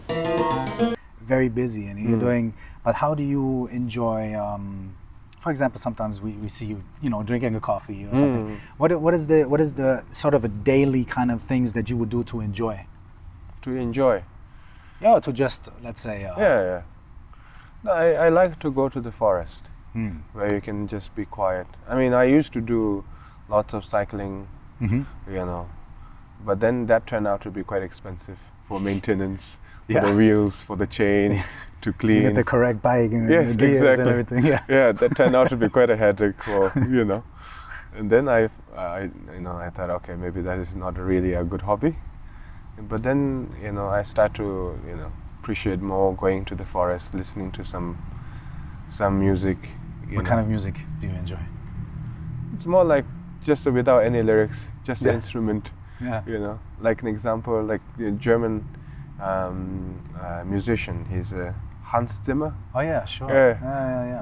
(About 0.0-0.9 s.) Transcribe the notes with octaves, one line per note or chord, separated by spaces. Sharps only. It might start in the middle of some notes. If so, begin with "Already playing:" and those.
E3
F3
D#3
C3
G#3
A#3